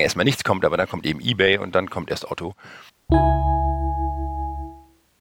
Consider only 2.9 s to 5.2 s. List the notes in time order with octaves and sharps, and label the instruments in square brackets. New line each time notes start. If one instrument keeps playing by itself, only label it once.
[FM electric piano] C#2 E4 G#5